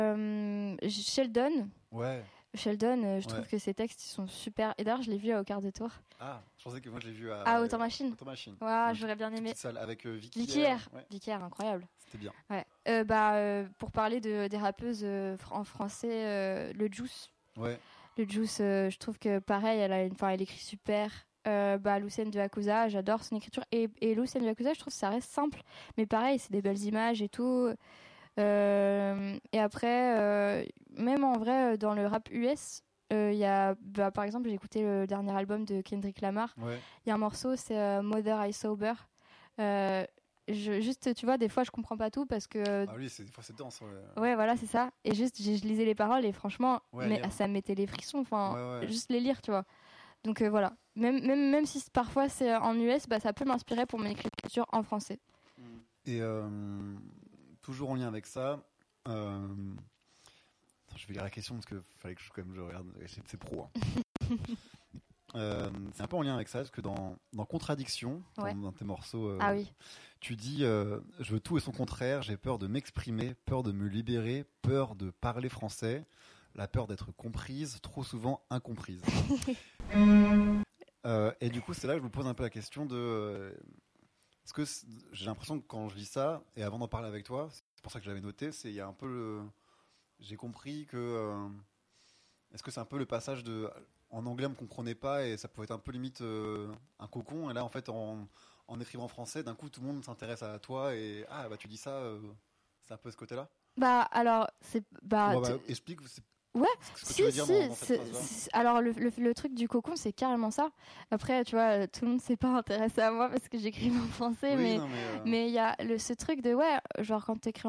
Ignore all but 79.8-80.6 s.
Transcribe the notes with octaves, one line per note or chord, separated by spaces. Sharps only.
G#3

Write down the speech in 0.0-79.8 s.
Sheldon, Ouais. Sheldon, je trouve Ouais. que ses textes ils sont super. Et d'ailleurs, je l'ai vu à Au quart de tour. Ah, je pensais que moi je l'ai vu à. Ah, Autant Machine. Autant Machine. Ouais, Ouais. j'aurais bien aimé. Salle avec euh, Vicky. Vicky Air. R. Ouais, Vicky R, incroyable. c'était bien. Ouais. Euh, bah, euh, pour parler de, des rappeuses en français, le Juice. Ouais. Le Juice, euh, je trouve que pareil, elle, a une, elle écrit super. Euh, bah, Lucien de Yakuza, j'adore son écriture. Et, et Lucien de Yakuza, je trouve que ça reste simple. Mais pareil, c'est des belles images et tout. Euh, et après, euh, même en vrai, dans le rap US, il y a, bah, par exemple, j'ai écouté le dernier album de Kendrick Lamar. Ouais. Il y a un morceau, c'est Mother I Sober. Je, juste, tu vois, des fois, je comprends pas tout parce que. Ah oui, c'est des fois c'est dense. Ouais. Ouais, voilà, c'est ça. Et juste, je, lisais les paroles et franchement, Ouais, mais ça me mettait les frissons. Enfin, Ouais, ouais. juste les lire, tu vois. Donc euh, voilà. Même, même, même si parfois c'est en US, bah, ça peut m'inspirer pour mon écriture en français. Et euh, toujours en lien avec ça, euh, attends, je vais lire la question parce que fallait que je, quand même, je regarde. C'est c'est pro. hein. Euh, c'est un peu en lien avec ça parce que dans, dans Contradiction, dans- Ouais. dans, tes morceaux, euh, Ah oui. tu dis euh, Je veux tout et son contraire, j'ai peur de m'exprimer, peur de me libérer, peur de parler français, la peur d'être comprise, trop souvent incomprise.